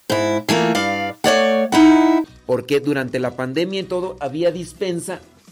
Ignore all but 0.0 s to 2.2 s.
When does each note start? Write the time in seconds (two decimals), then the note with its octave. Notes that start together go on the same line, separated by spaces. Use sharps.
0.10 G#2 E4
0.49 E3 A3 A#3 F4
0.75 G2 D5 F5
1.24 A3 C#5 D5 F#5
1.72 D#4 E4 F#5